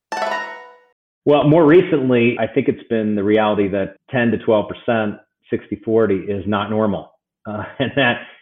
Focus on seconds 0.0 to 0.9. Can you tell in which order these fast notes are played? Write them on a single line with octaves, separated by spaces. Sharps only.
A5 F#5 E5 B4 A#5